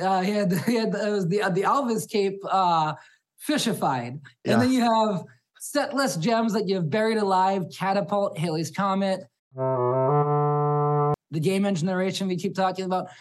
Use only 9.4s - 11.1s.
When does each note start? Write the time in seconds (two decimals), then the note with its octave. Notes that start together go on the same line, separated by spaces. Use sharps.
9.54 C3
9.76 B2
9.92 C3
10.08 D3
10.24 D3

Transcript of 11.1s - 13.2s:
the Gamehenge narration we keep talking about.